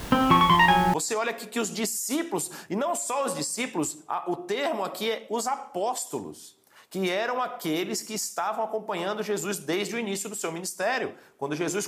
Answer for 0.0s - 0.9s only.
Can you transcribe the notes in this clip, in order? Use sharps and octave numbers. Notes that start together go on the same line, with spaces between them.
C4
F3 C#6
C#6
F3 C6
A#5
F#3 G#5